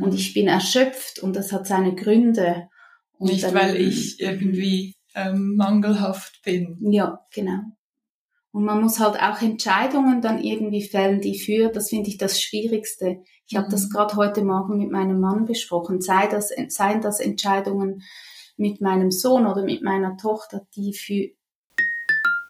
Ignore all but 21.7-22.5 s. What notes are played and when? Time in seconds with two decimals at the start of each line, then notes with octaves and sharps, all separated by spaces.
21.78 A#6
22.09 A6
22.25 F6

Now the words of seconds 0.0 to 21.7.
Und ich bin erschöpft und das hat seine Gründe. Nicht, dann, weil ich irgendwie ähm, mangelhaft bin. Ja, genau. Und man muss halt auch Entscheidungen dann irgendwie fällen, die für, das finde ich das Schwierigste. Ich mhm. habe das gerade heute Morgen mit meinem Mann besprochen. Sei das, seien das Entscheidungen mit meinem Sohn oder mit meiner Tochter, die für,